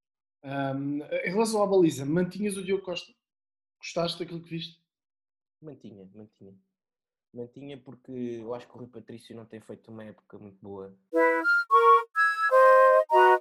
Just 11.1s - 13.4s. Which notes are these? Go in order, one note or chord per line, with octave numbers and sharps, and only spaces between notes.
E4 B4
F6
A#4 C#6
E6 G#6
C5 D#5
F#4 B4 D#5 A#5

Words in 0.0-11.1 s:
Um, em relação à baliza, mantinhas o Diogo Costa? Gostaste daquilo que viste? Mantinha, mantinha. Mantinha porque eu acho que o Rui Patrício não tem feito uma época muito boa